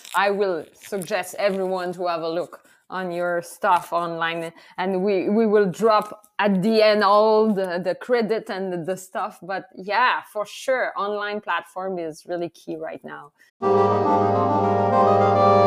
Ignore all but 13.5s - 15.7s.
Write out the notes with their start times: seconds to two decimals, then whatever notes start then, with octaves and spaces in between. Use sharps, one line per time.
13.62 G#2 G3 A#3 G4
13.76 G4
13.90 D#4
14.05 G#2 G3 A#3 D4
14.20 D#4
14.34 C4
14.48 G#2 G3 A#3 D4
14.63 A#4
14.77 A#4
14.91 G#2 G3 A#3 C5
15.06 D#5
15.20 F5
15.34 G#2 G3 A#3 D5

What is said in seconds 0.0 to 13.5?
I will suggest everyone to have a look on your stuff online and we we will drop at the end all the the credit and the, the stuff but yeah for sure online platform is really key right now